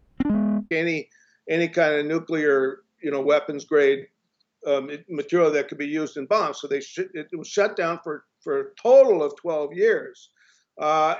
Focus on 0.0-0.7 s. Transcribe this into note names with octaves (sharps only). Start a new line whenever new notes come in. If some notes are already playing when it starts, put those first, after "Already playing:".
G#3 B3 C4 D4